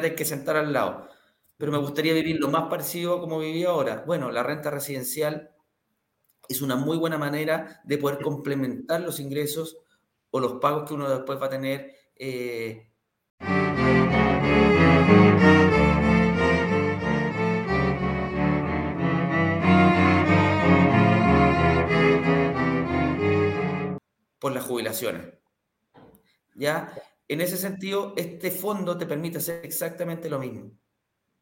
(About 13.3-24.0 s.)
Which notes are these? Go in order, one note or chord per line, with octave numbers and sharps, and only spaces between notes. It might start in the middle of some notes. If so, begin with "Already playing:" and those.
F#2 D3 F#3 G4
D2 C3 F3 G4
D2 C#3 F#3 F#4
D2 D3 F#3 G#4
F2 C#3 E3
G#2 D#3 F#3
F#2 D#3 F#3 A#4
D2 D3 F3 A4
A2 F3 A4
E2 C3 F3 A#4
G2 D3 F3 A4
D2 D3 F3 A#4
A2 F3 A4
D2 C#3 F#3 G4
D2 C#3 F#3 F#4
D2 D3 F#3
D#2 D3 F#3
F2 C#3 E3
G2 E3
F#2 D#3 F#3 F4
F#2 D#3 F#3
G2 D3 F3 D#4
F#2 C#3 F3
A2 F3 F4
D#2 C#3 F#3
E2 C3 E3
D2 C3 E3 G#4
E2 C#3 E3 G#4
E2 C3 E3 G4
E2 C3 D#3 F4
G2 D#3 F#3 G#4
F#2 D3 F3